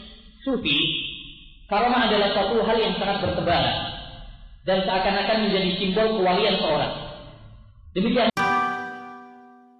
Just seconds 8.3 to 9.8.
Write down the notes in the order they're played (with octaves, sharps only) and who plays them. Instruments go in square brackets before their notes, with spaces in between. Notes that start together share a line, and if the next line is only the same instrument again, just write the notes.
[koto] B3 G4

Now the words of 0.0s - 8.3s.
sufi karomah adalah satu hal yang sangat bertebar dan seakan-akan menjadi simbol kewalian seorang. Demikian